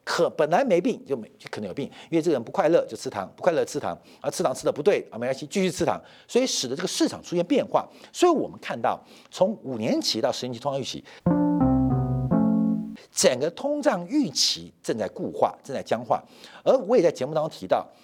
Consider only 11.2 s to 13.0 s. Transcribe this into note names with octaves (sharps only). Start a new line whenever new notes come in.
F3 D4
C2 C3 C4
B1 G#2 C3 B3
F3 A3 C#4